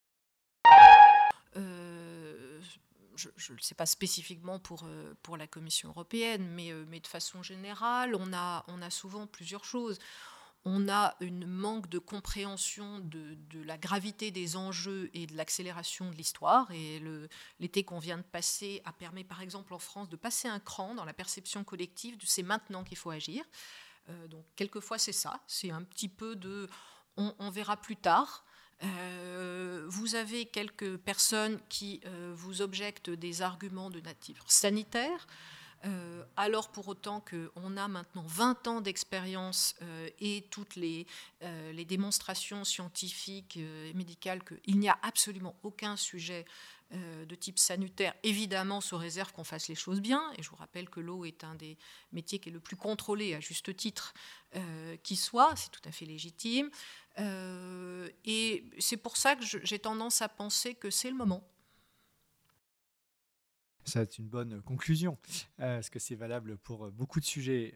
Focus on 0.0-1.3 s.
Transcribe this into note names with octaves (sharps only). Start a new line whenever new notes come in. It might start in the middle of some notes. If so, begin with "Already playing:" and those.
A#5
G5
G#5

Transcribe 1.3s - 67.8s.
euh, Je ne le sais pas spécifiquement pour, pour la Commission européenne, mais, de façon générale, on a, on a souvent plusieurs choses. On a une manque de compréhension de, la gravité des enjeux et de l'accélération de l'histoire. Et l'été qu'on vient de passer a permis, par exemple, en France, de passer un cran dans la perception collective de c'est maintenant qu'il faut agir. Euh, donc quelquefois c'est ça, c'est un petit peu de on, verra plus tard. Euh, vous avez quelques personnes qui euh, vous objectent des arguments de nature sanitaire. alors pour autant qu'on a maintenant 20 ans d'expérience et toutes les, les démonstrations scientifiques et médicales qu'il n'y a absolument aucun sujet euh, de type sanitaire, évidemment sous réserve qu'on fasse les choses bien. Et je vous rappelle que l'eau est un des métiers qui est le plus contrôlé, à juste titre, euh, qui soit. C'est tout à fait légitime. Euh, et c'est pour ça que j'ai tendance à penser que c'est le moment. C'est une bonne conclusion, parce que c'est valable pour beaucoup de sujets.